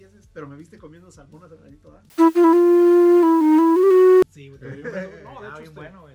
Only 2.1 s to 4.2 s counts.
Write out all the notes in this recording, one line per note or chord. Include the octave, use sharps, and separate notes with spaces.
E4
F4
E4
F4
E4
D#4
E4
F#4
G4
F#4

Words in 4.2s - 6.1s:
Sí, güey. te. No, de Ah, hecho, bien bueno, güey.